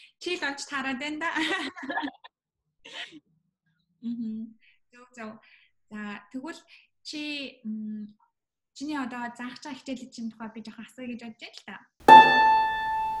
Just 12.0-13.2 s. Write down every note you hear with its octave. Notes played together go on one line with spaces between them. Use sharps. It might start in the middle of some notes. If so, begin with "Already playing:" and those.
A5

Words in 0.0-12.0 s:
чи л онч таарад байна да. Мм. Зөв зөв. За тэгвэл чи чиний одоо заах чаа хичээлийн чинь тухай би жоохон асууя гэж бодож байна л та.